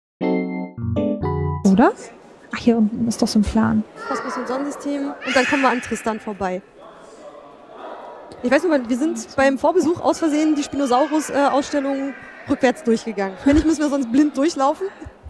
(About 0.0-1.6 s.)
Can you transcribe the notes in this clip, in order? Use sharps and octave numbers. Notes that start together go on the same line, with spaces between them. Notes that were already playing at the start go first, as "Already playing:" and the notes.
F#3 C4 D#4 F#4 A4 C7
F#2 A#2
G#3 A3 B3 D4 D5
F2 D3 F#4 G#4 B5